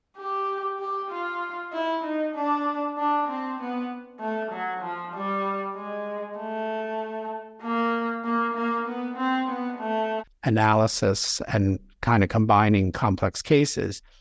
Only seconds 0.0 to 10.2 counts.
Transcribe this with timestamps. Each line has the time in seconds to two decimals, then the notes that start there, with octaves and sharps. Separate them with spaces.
0.18 G4
0.80 G4
1.11 F4
1.73 E4
2.04 D#4
2.35 D4
2.98 D4
3.28 C4
3.60 B3
4.21 A3
4.52 F#3
4.83 F3
5.14 G3
5.76 G#3
6.39 A3
7.62 A#3
8.25 A#3
8.54 A#3
8.87 B3
9.17 C4
9.48 B3
9.79 A3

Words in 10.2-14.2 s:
analysis and kind of combining complex cases.